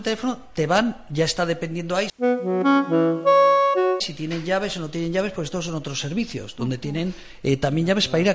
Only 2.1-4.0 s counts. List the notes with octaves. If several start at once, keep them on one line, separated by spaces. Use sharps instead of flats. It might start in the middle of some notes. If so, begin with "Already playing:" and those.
B3
F#3
C#4
E3
C#5
F#4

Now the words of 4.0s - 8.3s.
si tienen llaves o no tienen llaves, pues estos son otros servicios, donde tienen eh, también llaves para ir a